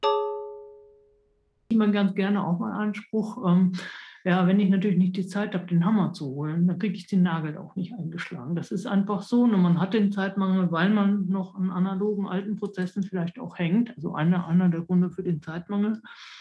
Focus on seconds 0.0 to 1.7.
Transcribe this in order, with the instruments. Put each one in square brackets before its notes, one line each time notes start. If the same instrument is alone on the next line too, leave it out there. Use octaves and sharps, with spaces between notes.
[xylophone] G#4 C#5 A5 D6